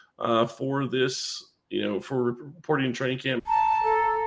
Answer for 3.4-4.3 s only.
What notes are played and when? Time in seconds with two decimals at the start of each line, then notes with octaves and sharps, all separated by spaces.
3.47 A5 A#5
3.83 A4 A#5